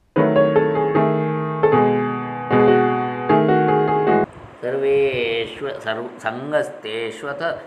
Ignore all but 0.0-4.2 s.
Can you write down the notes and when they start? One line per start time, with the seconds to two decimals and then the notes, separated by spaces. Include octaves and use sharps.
0.16 D#3 F#3 A3 B4
0.36 C#5
0.56 A4
0.75 G#4
0.95 D#3 A3 G#4
1.63 A4
1.72 B2 G#3 G#4
2.51 B2 G#3 F#4
2.59 G#4
2.68 F#4
3.29 D#3 A3 G#4
3.48 F#4
3.68 G#4
3.88 G#4
4.07 A2 E3 G#3 F#4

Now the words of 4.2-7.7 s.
सर्वेष्व, सर्व, सङ्गस्तेष्वत